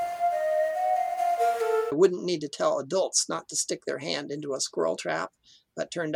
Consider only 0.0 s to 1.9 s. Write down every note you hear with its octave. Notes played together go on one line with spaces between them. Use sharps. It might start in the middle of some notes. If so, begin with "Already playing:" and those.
Already playing: F5
D#5
F#5
F5
F5
A#4
A4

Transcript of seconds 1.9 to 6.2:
wouldn't need to tell adults not to stick their hand into a squirrel trap. But turned